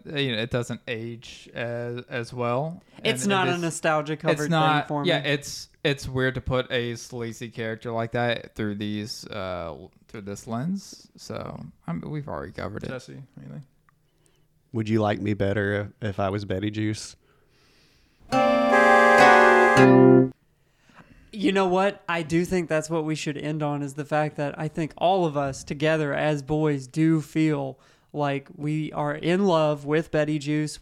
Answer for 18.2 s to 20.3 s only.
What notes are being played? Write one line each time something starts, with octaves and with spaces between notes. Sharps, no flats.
A#3 C4 D5
G4 G#4 C5
D4 F#4 B4
C3 G3 F4